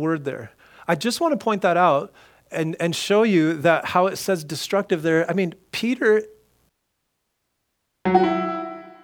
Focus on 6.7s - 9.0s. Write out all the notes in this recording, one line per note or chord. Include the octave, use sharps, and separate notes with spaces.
F#3
F#4
E4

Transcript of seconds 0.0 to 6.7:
word there. I just want to point that out. and, and show you that how it says destructive there. I mean, Peter,